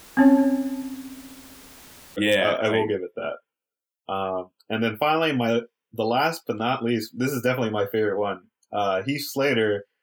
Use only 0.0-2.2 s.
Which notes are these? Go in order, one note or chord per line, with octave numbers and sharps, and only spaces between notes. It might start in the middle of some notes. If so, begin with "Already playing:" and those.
C4 C#4 C#5